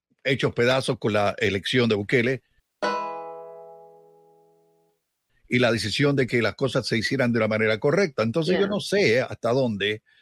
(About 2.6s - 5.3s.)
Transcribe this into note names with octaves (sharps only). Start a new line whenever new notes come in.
E3 G#3 E4 B4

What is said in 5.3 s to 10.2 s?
y la decisión de que las cosas se hicieran de una manera correcta. Entonces yo no sé hasta dónde